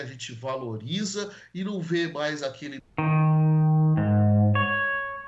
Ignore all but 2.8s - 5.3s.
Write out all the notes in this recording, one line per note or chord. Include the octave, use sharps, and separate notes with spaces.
D#3
G#2
C#5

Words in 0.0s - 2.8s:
a gente valoriza e não vê mais aquele